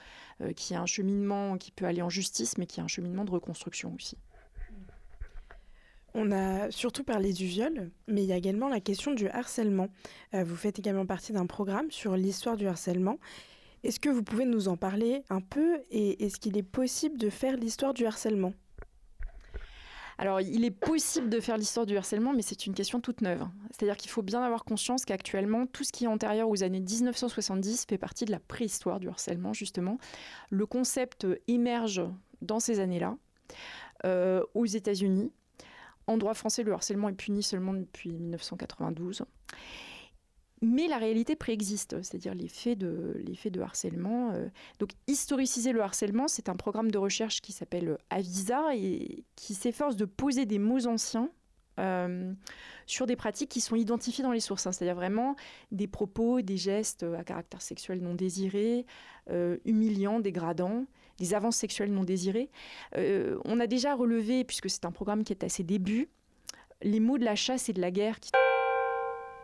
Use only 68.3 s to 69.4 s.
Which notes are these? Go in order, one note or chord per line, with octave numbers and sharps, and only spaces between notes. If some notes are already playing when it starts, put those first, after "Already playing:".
A#4 C5 G5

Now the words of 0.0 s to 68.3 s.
euh, euh, qui est un cheminement qui peut aller en justice, mais qui est un cheminement de reconstruction aussi. On a surtout parlé du viol, mais il y a également la question du harcèlement. Euh, vous faites également partie d'un programme sur l'histoire du harcèlement. Est-ce que vous pouvez nous en parler un peu et est-ce qu'il est possible de faire l'histoire du harcèlement? Alors, il est possible de faire l'histoire du harcèlement, mais c'est une question toute neuve. C'est-à-dire qu'il faut bien avoir conscience qu'actuellement, tout ce qui est antérieur aux années 1970 fait partie de la préhistoire du harcèlement, justement. Le concept émerge dans ces années-là, euh, aux États-Unis. En droit français, le harcèlement est puni seulement depuis 1992. Mais la réalité préexiste, c'est-à-dire les faits de, harcèlement. Euh. Donc, historiciser le harcèlement, c'est un programme de recherche qui s'appelle Avisa et qui s'efforce de poser des mots anciens euh, sur des pratiques qui sont identifiées dans les sources, hein. c'est-à-dire vraiment des propos, des gestes à caractère sexuel non désiré, euh, humiliants, dégradants, des avances sexuelles non désirées. on a déjà relevé, puisque c'est un programme qui est à ses débuts, les mots de la chasse et de la guerre qui